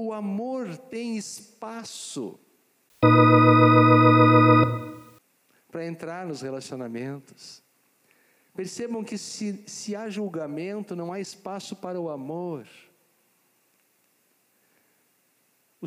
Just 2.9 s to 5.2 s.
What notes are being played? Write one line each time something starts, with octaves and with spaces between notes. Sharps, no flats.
A#2 D#4 B4 D#6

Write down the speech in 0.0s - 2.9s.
o amor tem espaço